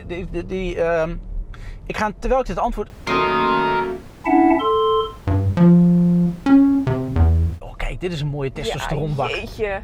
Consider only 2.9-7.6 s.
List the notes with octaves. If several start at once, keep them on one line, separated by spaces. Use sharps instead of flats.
F#3 A3 A#3 C#4 A#4 D#5 C6 D#6
C#4 D4 E4 E5 F#5 A5
A4 C6
G2
F3
C#4
C3
E2